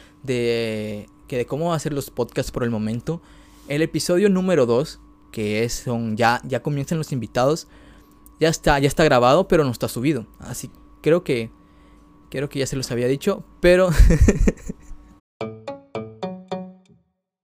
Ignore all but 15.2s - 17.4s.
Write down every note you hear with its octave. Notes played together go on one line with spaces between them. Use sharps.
A2
C#4
A2
F#3
F#3